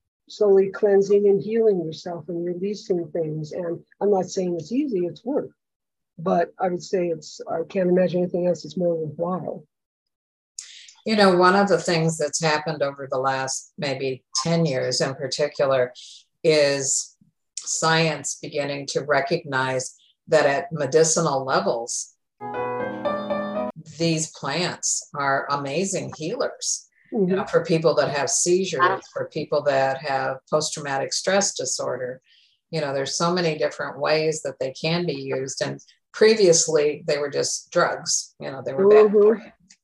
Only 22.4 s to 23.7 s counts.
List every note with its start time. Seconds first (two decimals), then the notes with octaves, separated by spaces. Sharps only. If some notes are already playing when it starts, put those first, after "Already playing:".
Already playing: B2 B3 G#4
22.54 B2 B4
22.80 G#2 C5
23.04 G#3 D5
23.29 G#3 D5
23.55 B3 D#5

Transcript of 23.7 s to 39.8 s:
these plants are amazing healers. Mm-hmm. You know, for people that have seizures, for people that have post traumatic stress disorder, you know, there's so many different ways that they can be used. And previously, they were just drugs. You know, they were bad for you.